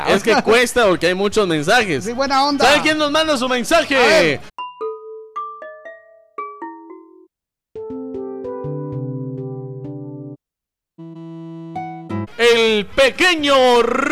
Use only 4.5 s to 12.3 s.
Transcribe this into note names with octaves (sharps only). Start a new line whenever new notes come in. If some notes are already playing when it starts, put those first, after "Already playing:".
B5
A4
D6
D#5
E5
G#4
E4
F#4
A4
C4
G4
B4
D3
C3
G4
D4
E3
E3
F#5
G#2 F#3 E4 D#5